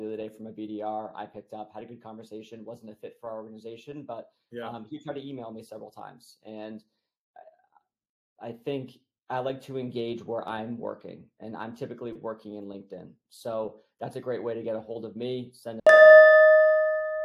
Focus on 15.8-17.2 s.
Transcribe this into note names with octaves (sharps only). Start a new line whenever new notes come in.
D#5 A6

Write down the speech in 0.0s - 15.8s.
the other day from a BDR. I picked up, had a good conversation. wasn't a fit for our organization, but yeah. um, he tried to email me several times, and I think I like to engage where I'm working, and I'm typically working in LinkedIn. So that's a great way to get a hold of me. Send